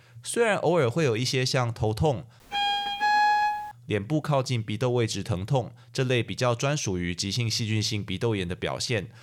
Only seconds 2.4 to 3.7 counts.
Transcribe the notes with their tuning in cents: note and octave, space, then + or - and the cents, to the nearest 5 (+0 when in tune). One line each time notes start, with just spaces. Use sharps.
G#5 -40
G#5 +15